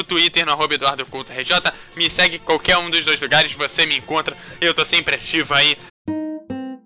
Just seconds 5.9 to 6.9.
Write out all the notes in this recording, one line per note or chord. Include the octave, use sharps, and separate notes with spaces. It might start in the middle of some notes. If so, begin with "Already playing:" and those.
D#4
C4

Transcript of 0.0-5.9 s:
Twitter, no arroba Eduardo Couto RJ. Me segue qualquer um dos dois lugares, você me encontra. Eu tô sempre ativo aí